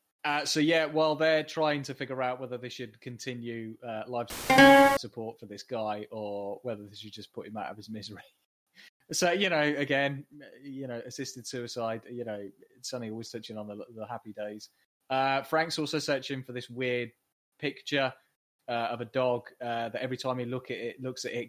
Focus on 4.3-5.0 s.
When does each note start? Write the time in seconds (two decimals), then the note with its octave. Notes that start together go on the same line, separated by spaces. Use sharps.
4.50 C4
4.58 C#4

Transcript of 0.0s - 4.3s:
Uh, so yeah, while they're trying to figure out whether they should continue uh, life